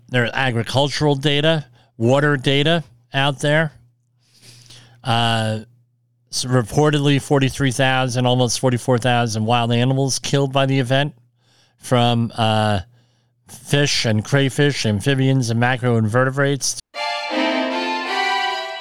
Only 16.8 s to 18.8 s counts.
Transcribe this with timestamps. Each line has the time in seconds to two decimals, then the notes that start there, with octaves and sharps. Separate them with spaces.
16.97 D5 F5 G#5 A5
17.31 A#3 C4 D#4 E4 A4 C5
17.69 F4 A4 A5
18.07 F#4 G4 F#5 G5 B5
18.47 E5 B5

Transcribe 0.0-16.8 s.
there are agricultural data, water data out there. Uh, so reportedly, 43,000, almost 44,000 wild animals killed by the event from uh, fish and crayfish, amphibians, and macroinvertebrates